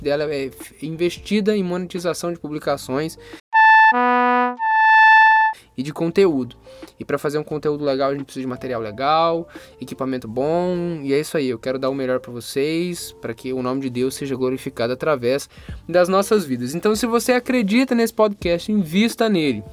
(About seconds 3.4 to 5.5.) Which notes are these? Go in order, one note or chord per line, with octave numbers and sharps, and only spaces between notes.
A5
B3
A5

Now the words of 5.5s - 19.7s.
e de conteúdo. E para fazer um conteúdo legal, a gente precisa de material legal, equipamento bom, e é isso aí. Eu quero dar o melhor para vocês, para que o nome de Deus seja glorificado através das nossas vidas. Então, se você acredita nesse podcast, invista nele.